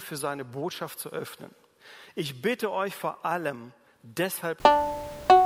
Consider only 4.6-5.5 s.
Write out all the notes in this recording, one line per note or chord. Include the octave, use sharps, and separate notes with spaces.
D4
F#4